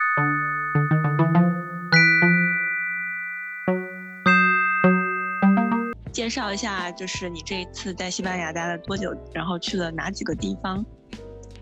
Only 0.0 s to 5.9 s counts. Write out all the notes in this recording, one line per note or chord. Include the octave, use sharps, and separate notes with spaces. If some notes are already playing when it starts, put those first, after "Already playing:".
Already playing: D#6 F#6 A6 C#7
D3
D3
D#3
D3
E3
F3
E3 F#6 B6 D7
F3
F#3
F#3 D#6 G6 C7 E7
F#3
G3
A#3
A#3